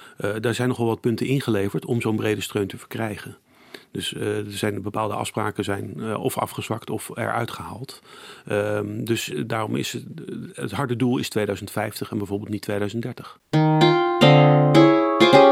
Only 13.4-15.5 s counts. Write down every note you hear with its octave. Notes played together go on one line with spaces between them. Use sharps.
D#3
F4 G5
D3 C4 D#5 F5
E4 G#4 C#5
F4 C5 G#5 D6
C#4 F4 G4 G#4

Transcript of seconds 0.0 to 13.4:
uh, daar zijn nogal wat punten ingeleverd om zo'n brede steun te verkrijgen. Dus uh, er zijn bepaalde afspraken zijn uh, of afgezwakt of eruit gehaald. Um, dus daarom is het, het harde doel is 2050 en bijvoorbeeld niet 2030.